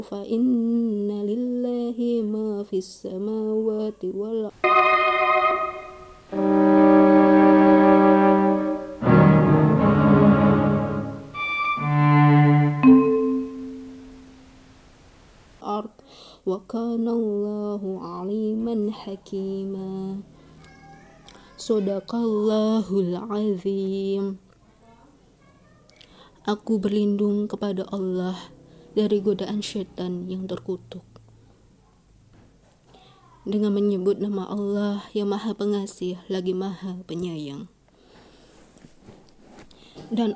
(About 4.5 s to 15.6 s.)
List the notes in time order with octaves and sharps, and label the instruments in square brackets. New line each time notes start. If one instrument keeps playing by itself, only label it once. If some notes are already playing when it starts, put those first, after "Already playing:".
[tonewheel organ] F#4 D#5 C6 D#6
[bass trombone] G3 [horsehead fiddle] D#4 C#5
[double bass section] F1 B2 D#3 F#3 G3 C#4
F1 D2 A2 D#3 A3
G1 E2 A2 D3 G#3 C#4
[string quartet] D6
D3
[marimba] C4 A4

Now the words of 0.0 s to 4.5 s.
fa inna lillahi ma fis samawati wal